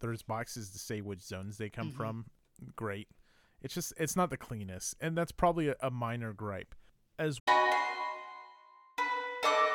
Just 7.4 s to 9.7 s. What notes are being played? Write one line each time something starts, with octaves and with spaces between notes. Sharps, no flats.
F#4 D#5 G#5 B5
C6
B4
A4 D#5 D6 F#6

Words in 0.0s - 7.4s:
There's boxes to say which zones they come mm-hmm. from. Great. It's just it's not the cleanest, and that's probably a, a minor gripe. As